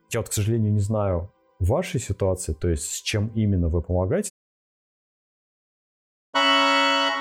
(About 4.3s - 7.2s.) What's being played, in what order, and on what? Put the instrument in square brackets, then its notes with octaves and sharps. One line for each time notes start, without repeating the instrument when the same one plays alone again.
[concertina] C#4 E5 A#5 B5 C#6 F#6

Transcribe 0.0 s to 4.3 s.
Я вот, к сожалению, не знаю вашей ситуации, то есть с чем именно вы помогаете,